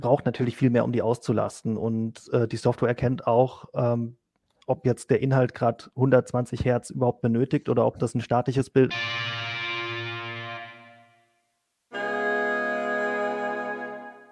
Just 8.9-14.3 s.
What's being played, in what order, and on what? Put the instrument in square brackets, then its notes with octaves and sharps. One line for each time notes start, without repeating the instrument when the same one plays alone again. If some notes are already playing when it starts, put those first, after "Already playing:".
[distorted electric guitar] F4 D5
[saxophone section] C#3 G#3 B3 F4 G#4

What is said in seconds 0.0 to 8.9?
braucht natürlich viel mehr, um die auszulasten. Und äh, die Software erkennt auch, ähm, ob jetzt der Inhalt gerade 120 Hertz überhaupt benötigt oder ob das ein statisches Bild